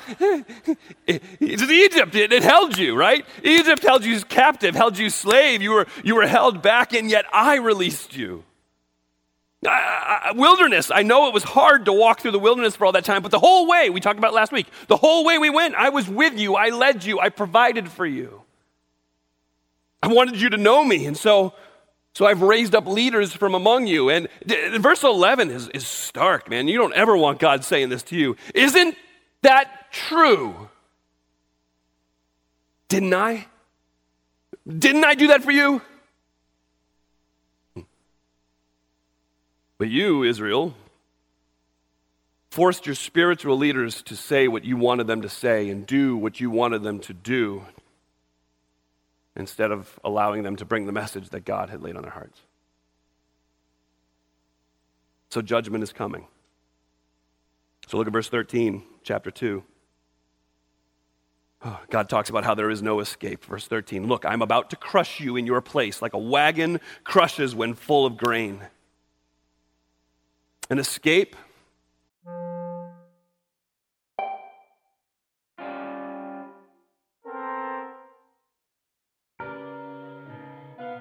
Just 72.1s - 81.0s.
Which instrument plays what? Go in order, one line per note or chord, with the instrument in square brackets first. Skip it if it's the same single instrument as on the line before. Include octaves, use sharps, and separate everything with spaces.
[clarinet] F3
[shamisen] G5
[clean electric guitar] G3 C#4 F4
[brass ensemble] B3 C4 A4 A#4
[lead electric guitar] C#3 [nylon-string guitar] G4 B4 D5 [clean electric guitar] A#4
[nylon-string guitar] B2 D#4
[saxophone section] B3 F5 [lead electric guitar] B4 F#5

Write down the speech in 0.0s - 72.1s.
it's Egypt. It, it, held you, right? Egypt held you captive, held you slave. You were, you were held back, and yet I released you. wilderness. I know it was hard to walk through the wilderness for all that time, but the whole way, we talked about last week, the whole way we went, I was with you. I led you. I provided for you. I wanted you to know me. And so, so I've raised up leaders from among you. And verse 11 is, is stark, man. You don't ever want God saying this to you. Isn't that true? Didn't I? Didn't I do that for you? But you, Israel, forced your spiritual leaders to say what you wanted them to say and do what you wanted them to do instead of allowing them to bring the message that God had laid on their hearts. So judgment is coming. So look at verse 13, chapter 2. God talks about how there is no escape. Verse 13 Look, I'm about to crush you in your place like a wagon crushes when full of grain. An escape